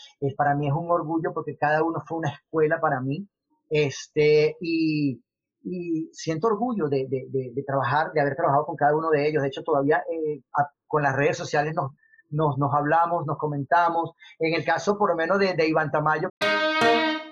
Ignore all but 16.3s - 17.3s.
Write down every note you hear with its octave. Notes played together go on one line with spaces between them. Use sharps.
G#3 D#4
A#3